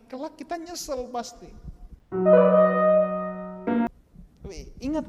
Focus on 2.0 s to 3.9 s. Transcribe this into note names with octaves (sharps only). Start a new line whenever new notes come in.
F#3
D#5
B4
D5
D#5
A#3